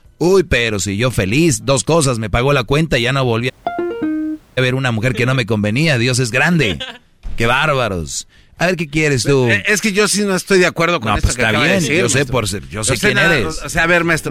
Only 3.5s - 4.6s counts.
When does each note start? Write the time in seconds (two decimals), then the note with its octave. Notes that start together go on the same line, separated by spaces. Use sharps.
3.67 F5
3.79 F4
3.91 A#4
4.02 D#4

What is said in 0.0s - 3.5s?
Uy, pero si yo feliz, dos cosas, me pagó la cuenta y ya no volví